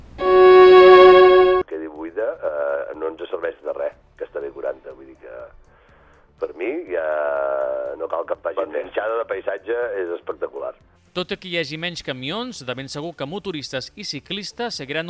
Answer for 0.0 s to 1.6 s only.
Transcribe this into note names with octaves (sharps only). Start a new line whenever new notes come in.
F#4 C#5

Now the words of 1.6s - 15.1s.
quedi buida, eh, no ens serveix de res, aquesta B40. Vull dir que per mi ja no cal que em vagi La trinxada de paisatge és espectacular. Tot i que hi hagi menys camions, de ben segur que motoristes i ciclistes seguiran